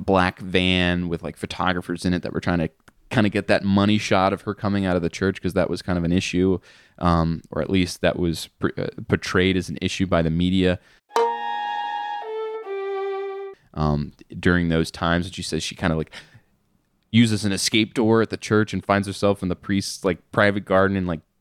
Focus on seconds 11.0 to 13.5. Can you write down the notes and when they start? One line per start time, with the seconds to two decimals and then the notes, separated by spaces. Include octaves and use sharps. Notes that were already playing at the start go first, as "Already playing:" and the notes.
11.16 A#3 G#5 A#5
12.25 A4
12.65 G4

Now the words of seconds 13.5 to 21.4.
um, during those times. And she says she kind of like uses an escape door at the church and finds herself in the priest's like private garden and like